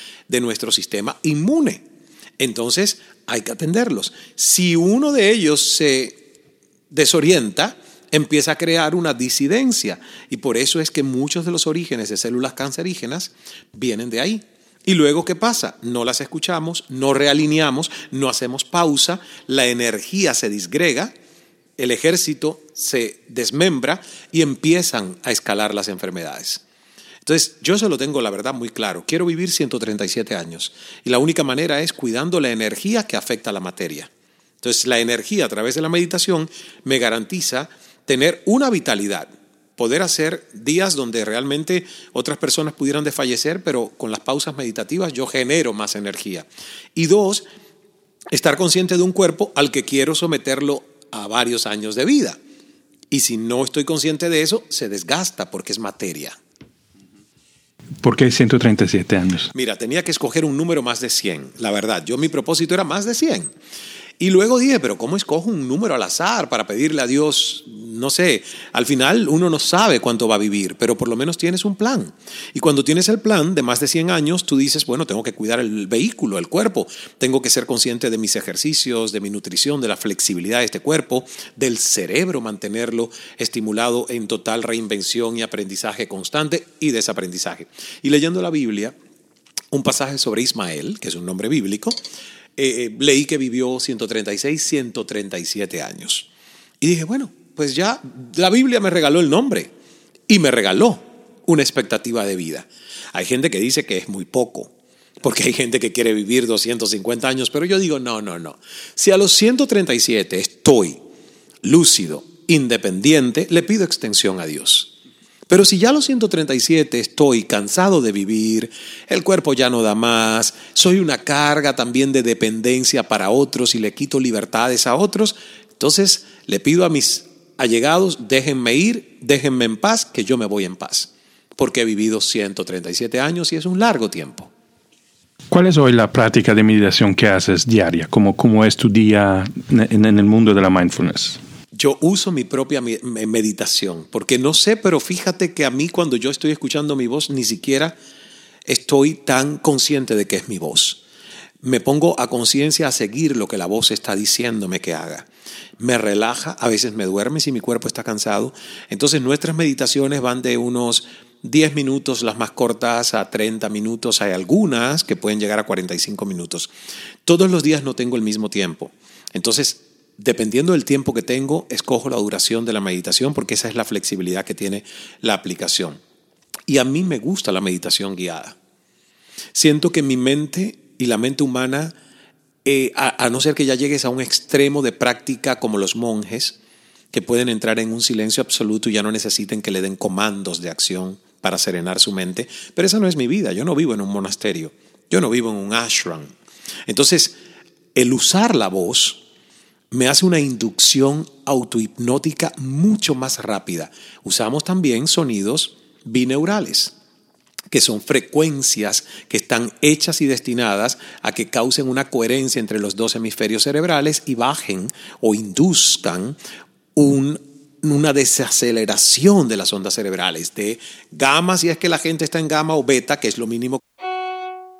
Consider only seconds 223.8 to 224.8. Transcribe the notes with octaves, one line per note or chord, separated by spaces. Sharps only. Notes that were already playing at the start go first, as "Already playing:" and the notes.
F#4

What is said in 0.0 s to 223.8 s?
de nuestro sistema inmune. Entonces hay que atenderlos. Si uno de ellos se desorienta, empieza a crear una disidencia. Y por eso es que muchos de los orígenes de células cancerígenas vienen de ahí. Y luego, ¿qué pasa? No las escuchamos, no realineamos, no hacemos pausa, la energía se disgrega el ejército se desmembra y empiezan a escalar las enfermedades. Entonces, yo se lo tengo, la verdad, muy claro. Quiero vivir 137 años. Y la única manera es cuidando la energía que afecta a la materia. Entonces, la energía a través de la meditación me garantiza tener una vitalidad, poder hacer días donde realmente otras personas pudieran desfallecer, pero con las pausas meditativas yo genero más energía. Y dos, estar consciente de un cuerpo al que quiero someterlo a varios años de vida. Y si no estoy consciente de eso, se desgasta porque es materia. ¿Por qué 137 años? Mira, tenía que escoger un número más de 100, la verdad. Yo mi propósito era más de 100. Y luego dije, pero ¿cómo escojo un número al azar para pedirle a Dios? No sé, al final uno no sabe cuánto va a vivir, pero por lo menos tienes un plan. Y cuando tienes el plan de más de 100 años, tú dices, bueno, tengo que cuidar el vehículo, el cuerpo, tengo que ser consciente de mis ejercicios, de mi nutrición, de la flexibilidad de este cuerpo, del cerebro, mantenerlo estimulado en total reinvención y aprendizaje constante y desaprendizaje. Y leyendo la Biblia, un pasaje sobre Ismael, que es un nombre bíblico, eh, eh, leí que vivió 136, 137 años. Y dije, bueno, pues ya la Biblia me regaló el nombre y me regaló una expectativa de vida. Hay gente que dice que es muy poco, porque hay gente que quiere vivir 250 años, pero yo digo, no, no, no. Si a los 137 estoy lúcido, independiente, le pido extensión a Dios. Pero si ya a los 137 estoy cansado de vivir, el cuerpo ya no da más, soy una carga también de dependencia para otros y le quito libertades a otros, entonces le pido a mis allegados, déjenme ir, déjenme en paz, que yo me voy en paz, porque he vivido 137 años y es un largo tiempo. ¿Cuál es hoy la práctica de meditación que haces diaria? ¿Cómo, cómo es tu día en el mundo de la mindfulness? Yo uso mi propia meditación, porque no sé, pero fíjate que a mí cuando yo estoy escuchando mi voz, ni siquiera estoy tan consciente de que es mi voz. Me pongo a conciencia a seguir lo que la voz está diciéndome que haga. Me relaja, a veces me duerme si mi cuerpo está cansado. Entonces nuestras meditaciones van de unos 10 minutos, las más cortas, a 30 minutos. Hay algunas que pueden llegar a 45 minutos. Todos los días no tengo el mismo tiempo. Entonces dependiendo del tiempo que tengo, escojo la duración de la meditación porque esa es la flexibilidad que tiene la aplicación. Y a mí me gusta la meditación guiada. Siento que mi mente y la mente humana, eh, a, a no ser que ya llegues a un extremo de práctica como los monjes, que pueden entrar en un silencio absoluto y ya no necesiten que le den comandos de acción para serenar su mente, pero esa no es mi vida, yo no vivo en un monasterio, yo no vivo en un ashram. Entonces, el usar la voz me hace una inducción autohipnótica mucho más rápida. Usamos también sonidos bineurales, que son frecuencias que están hechas y destinadas a que causen una coherencia entre los dos hemisferios cerebrales y bajen o induzcan un una desaceleración de las ondas cerebrales, de gamma si es que la gente está en gamma o beta, que es lo mínimo